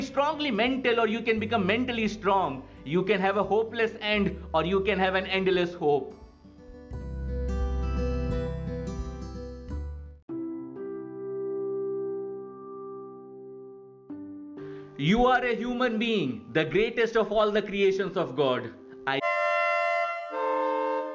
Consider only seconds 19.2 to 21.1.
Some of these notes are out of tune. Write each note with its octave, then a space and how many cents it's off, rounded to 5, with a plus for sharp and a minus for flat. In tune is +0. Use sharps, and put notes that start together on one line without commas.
D5 +25 F5 -35 C6 +5
D#4 -40 A4 +0 C5 +0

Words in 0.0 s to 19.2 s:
strongly mental or you can become mentally strong. You can have a hopeless end or you can have an endless hope. You are a human being, the greatest of all the creations of God. I